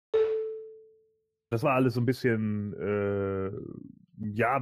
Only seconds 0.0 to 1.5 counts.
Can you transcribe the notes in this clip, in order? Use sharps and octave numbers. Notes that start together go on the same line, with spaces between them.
A4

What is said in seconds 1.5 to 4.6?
das war alles so ein bisschen, äh, ja,